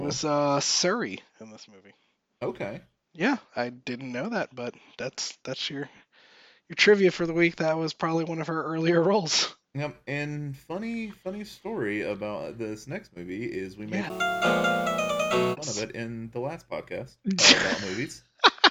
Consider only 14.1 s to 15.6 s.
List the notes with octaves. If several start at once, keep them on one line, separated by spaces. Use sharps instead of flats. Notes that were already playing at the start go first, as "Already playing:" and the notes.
Already playing: A2 F#3
F5
A#2 F3 G#3 B3 F5
F5
E5
D#5
D5
D#5
B2 F#3 A3 E5